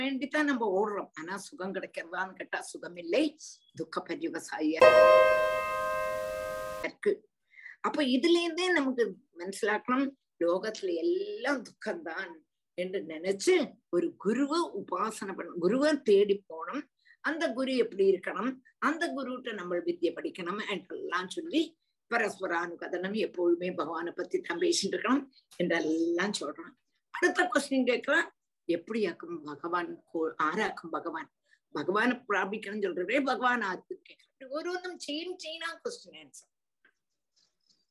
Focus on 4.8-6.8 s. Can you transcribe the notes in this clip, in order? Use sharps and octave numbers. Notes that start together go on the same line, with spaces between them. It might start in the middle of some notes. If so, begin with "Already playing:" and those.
C5 D#5